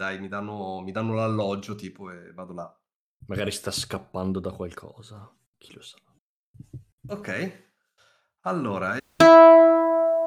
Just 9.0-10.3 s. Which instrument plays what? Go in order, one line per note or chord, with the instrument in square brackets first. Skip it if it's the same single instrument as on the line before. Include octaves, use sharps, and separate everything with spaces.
[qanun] E4